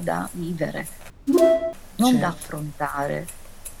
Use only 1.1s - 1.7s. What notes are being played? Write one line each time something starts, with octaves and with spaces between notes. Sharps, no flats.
C#4
F4
E5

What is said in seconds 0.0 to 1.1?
da vivere,